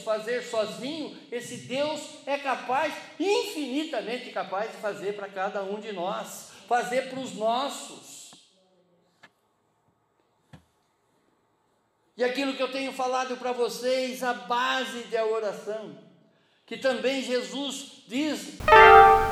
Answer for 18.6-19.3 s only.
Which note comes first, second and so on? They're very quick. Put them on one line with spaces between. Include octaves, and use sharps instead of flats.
D#5 A4 G4 F5 G5